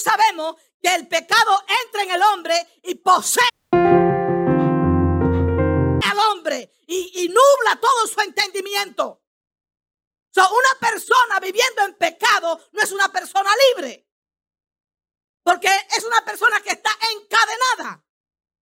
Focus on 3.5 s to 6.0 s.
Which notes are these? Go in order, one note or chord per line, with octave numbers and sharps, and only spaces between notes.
F3 F4
G4
F3
F4
F3
F3
D#3 C4
D#3
F2
F2
F2 A#4
F2
A#4
D#3 C5
C3